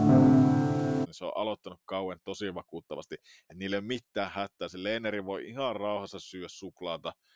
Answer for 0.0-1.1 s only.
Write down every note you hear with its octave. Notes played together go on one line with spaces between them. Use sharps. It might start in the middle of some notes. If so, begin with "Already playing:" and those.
Already playing: A2 D3
C3